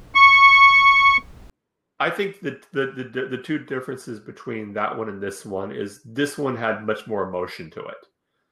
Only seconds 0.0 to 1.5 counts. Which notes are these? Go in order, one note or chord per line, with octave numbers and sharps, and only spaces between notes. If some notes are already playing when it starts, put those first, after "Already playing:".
C#6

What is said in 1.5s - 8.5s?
I think that the, the the two differences between that one and this one is this one had much more emotion to it.